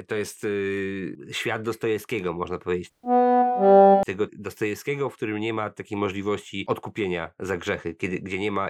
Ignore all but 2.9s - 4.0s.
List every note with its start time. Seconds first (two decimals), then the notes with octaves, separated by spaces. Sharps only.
3.06 B3
3.58 G3